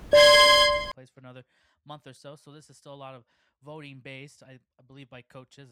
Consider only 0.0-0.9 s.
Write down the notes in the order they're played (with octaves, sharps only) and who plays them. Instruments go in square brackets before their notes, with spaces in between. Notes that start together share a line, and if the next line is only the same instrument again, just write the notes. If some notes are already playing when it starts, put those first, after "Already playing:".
[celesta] D5 [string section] C6 G#6